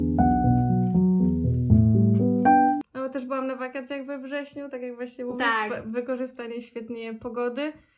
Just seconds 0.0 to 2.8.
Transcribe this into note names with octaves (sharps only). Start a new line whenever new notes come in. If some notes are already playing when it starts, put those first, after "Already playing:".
Already playing: E2 D3
B1 F#5
B2
F#3
F#3
E2
B2
A2
G3
B3
D4 G5